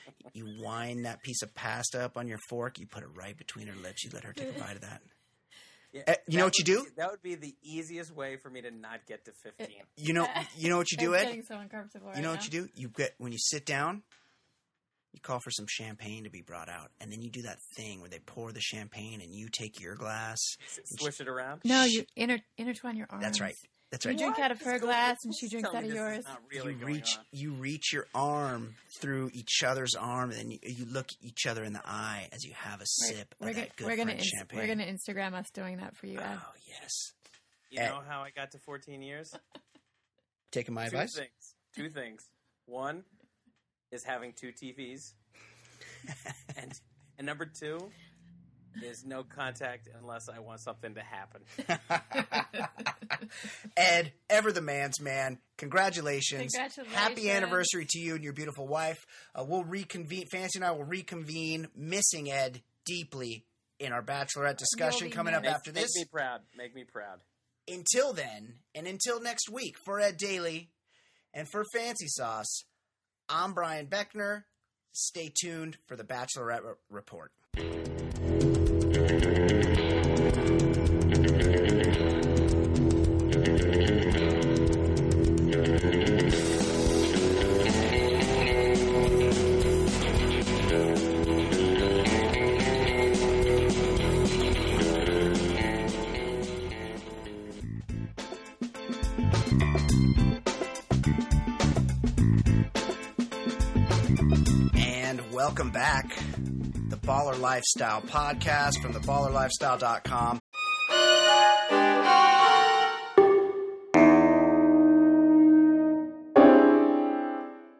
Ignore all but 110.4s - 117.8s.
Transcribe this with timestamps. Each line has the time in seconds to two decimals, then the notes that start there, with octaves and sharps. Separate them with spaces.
110.55 D#6
110.90 F4 D5 D#5 F#6
111.28 G#5
111.70 G#3 D4 G4 B4
112.03 F#4 F#5 G5 C6 F6
112.39 A4 A#4 F#5
113.18 G4
113.94 E2 D#4
116.36 C4 D4 E4 G4 G#4 C#5